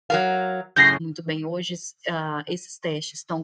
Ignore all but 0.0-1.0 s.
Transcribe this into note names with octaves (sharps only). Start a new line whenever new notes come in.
F#3 A#4 F5
F#2 A2 C#3 G6 A#6 C7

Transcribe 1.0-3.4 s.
muito bem, hoje uh, esses testes estão